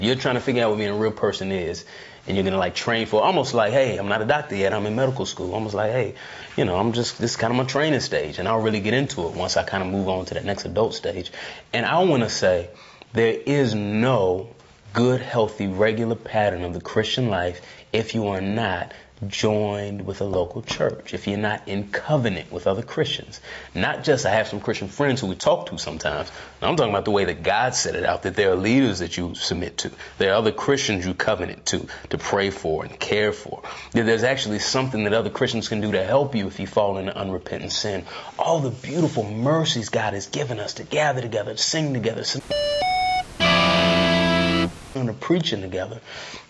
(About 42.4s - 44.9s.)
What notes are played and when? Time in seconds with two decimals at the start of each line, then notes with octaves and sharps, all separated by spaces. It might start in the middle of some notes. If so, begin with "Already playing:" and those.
42.51 D5
42.82 F#5
43.40 F2 E4 D5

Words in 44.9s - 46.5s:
under preaching together.